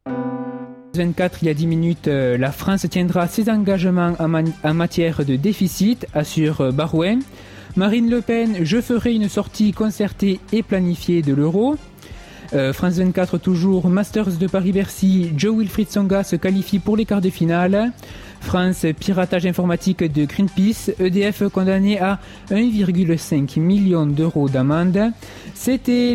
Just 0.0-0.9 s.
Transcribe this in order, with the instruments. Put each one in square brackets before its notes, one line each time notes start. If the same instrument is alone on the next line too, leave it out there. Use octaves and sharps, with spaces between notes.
[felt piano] C3 B3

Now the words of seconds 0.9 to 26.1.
24. Il y a 10 minutes, euh, la France tiendra ses engagements en, matière de déficit, assure euh, Barouin. Marine Le Pen, je ferai une sortie concertée et planifiée de l'euro. Euh, France 24 toujours, Masters de Paris-Bercy, Joe Wilfried Songa se qualifie pour les quarts de finale. France, piratage informatique de Greenpeace, EDF condamné à 1,5 million d'euros d'amende. C'était